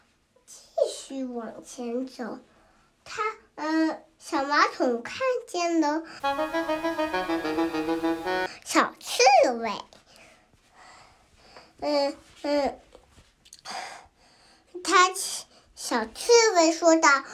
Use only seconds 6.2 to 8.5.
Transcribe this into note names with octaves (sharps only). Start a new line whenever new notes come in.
C#4
D#4
E4
D#4
E4
D#4
F#3
E3
D#3
E3
D#3
E3
E3
F#3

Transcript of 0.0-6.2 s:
继续往前走。他嗯，小马桶看见了